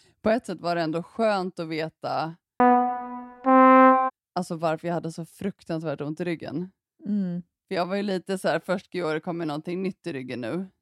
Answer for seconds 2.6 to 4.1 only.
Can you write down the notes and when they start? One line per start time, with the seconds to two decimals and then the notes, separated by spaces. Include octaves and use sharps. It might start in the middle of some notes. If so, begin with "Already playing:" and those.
Already playing: B3
3.47 C4